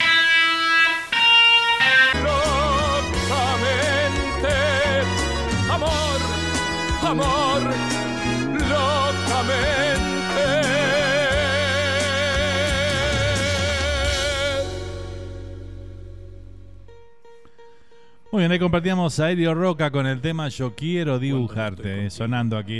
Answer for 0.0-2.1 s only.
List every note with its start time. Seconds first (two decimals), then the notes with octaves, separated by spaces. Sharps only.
0.01 E4
1.13 A#4
1.81 C4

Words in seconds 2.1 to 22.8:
locamente. Amor, amor, locamente. Muy bien, ahí compartíamos a Elio Roca con el tema Yo quiero dibujarte, sonando aquí